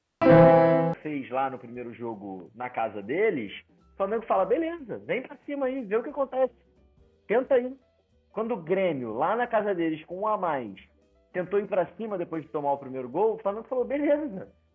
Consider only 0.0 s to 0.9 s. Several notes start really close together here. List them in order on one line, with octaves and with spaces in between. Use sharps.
E4 C4 E3